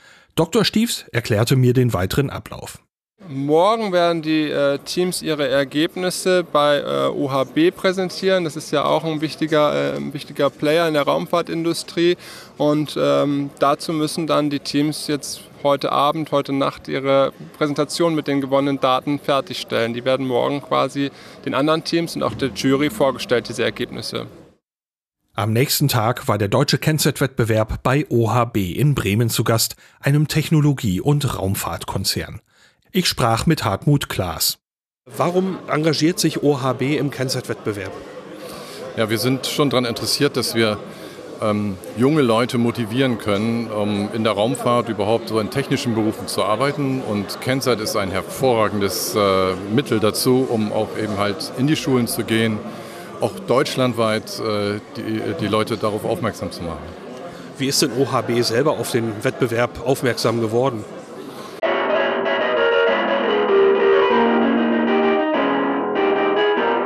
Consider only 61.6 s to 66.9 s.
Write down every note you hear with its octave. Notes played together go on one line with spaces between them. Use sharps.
B1 A#2 G3 B3 C#5 E5
D#5
C#5 E5
C#5 E5
B4 D#5
A#4 C#5
A#4 C#5
A#2 G#3 B3 C#5 E5
C#5 E5
A#4
G#4 B4
G4 A#4
B4
G4 A#4
C#5
B4
C#2 B2 A#3 G4 A#4
D#4 G4
C#4 E4
D#4
D#4
D#4 G4
D#4 G4
D#4
E2 B2 G#3 B3 C#4 E4
D#4 G4
D#4 G4
E4 G#4
A#2 G3 B3 G4 A#4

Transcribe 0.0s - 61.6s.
Dr. Stiefs erklärte mir den weiteren Ablauf. Morgen werden die äh, Teams ihre Ergebnisse bei äh, OHB präsentieren. Das ist ja auch ein wichtiger, äh, ein wichtiger Player in der Raumfahrtindustrie. Und ähm, dazu müssen dann die Teams jetzt heute Abend, heute Nacht ihre Präsentation mit den gewonnenen Daten fertigstellen. Die werden morgen quasi den anderen Teams und auch der Jury vorgestellt, diese Ergebnisse. Am nächsten Tag war der deutsche Kennzeitwettbewerb bei OHB in Bremen zu Gast, einem Technologie- und Raumfahrtkonzern. Ich sprach mit Hartmut Klaas. Warum engagiert sich OHB im Kennzeitwettbewerb? Ja, wir sind schon daran interessiert, dass wir ähm, junge Leute motivieren können, um in der Raumfahrt überhaupt so in technischen Berufen zu arbeiten. Und Kensat ist ein hervorragendes äh, Mittel dazu, um auch eben halt in die Schulen zu gehen, auch deutschlandweit äh, die, die Leute darauf aufmerksam zu machen. Wie ist denn OHB selber auf den Wettbewerb aufmerksam geworden?